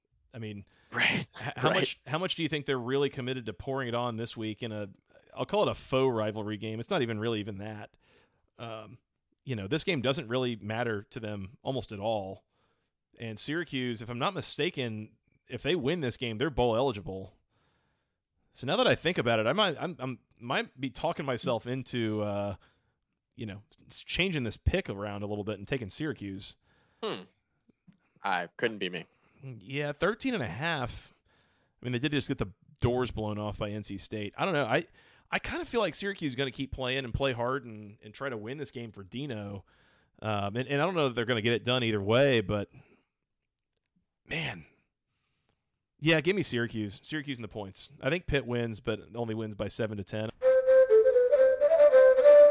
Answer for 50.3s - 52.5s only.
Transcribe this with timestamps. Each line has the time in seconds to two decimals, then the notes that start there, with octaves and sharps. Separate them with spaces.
50.43 C5
50.67 C5
50.90 A4
51.04 C5
51.13 B4
51.31 D5
51.37 C5
51.60 D5
51.69 E5
51.78 D5
51.92 C5
52.17 C5
52.23 D5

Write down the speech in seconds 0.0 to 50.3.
I mean, Right. how Right. much how much do you think they're really committed to pouring it on this week in a I'll call it a faux rivalry game. It's not even really even that. Um, you know, this game doesn't really matter to them almost at all. And Syracuse, if I'm not mistaken, if they win this game, they're bowl eligible. So now that I think about it, I might I'm, I'm might be talking myself into uh, you know changing this pick around a little bit and taking Syracuse. Hmm. I couldn't be me. Yeah, 13 and a half. I mean, they did just get the doors blown off by NC State. I don't know. I I kind of feel like Syracuse is going to keep playing and play hard and, and try to win this game for Dino. Um, and, and I don't know that they're going to get it done either way, but man. Yeah, give me Syracuse. Syracuse in the points. I think Pitt wins, but only wins by seven to ten.